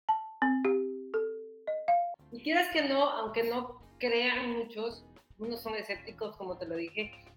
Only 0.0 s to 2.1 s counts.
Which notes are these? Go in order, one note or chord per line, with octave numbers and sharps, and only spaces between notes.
A5
C4
G4
A4
D#5
F5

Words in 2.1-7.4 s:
Y quieras que no, aunque no crean muchos, unos son escépticos, como te lo dije.